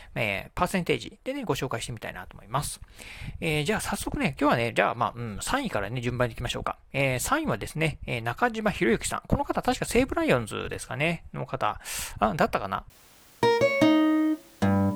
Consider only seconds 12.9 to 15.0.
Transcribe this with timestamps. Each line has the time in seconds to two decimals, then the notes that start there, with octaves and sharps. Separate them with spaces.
13.43 A#4
13.61 C#5
13.81 D#4
14.62 G2